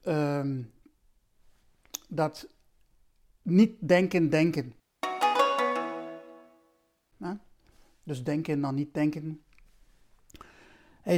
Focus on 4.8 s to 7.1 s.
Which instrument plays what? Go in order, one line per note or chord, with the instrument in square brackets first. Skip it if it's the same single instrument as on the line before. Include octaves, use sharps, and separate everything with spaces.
[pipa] F#3 F#4
B3 G#4
B4
C#3 C#5
B3
E3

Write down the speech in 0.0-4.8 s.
um, dat niet denken, denken.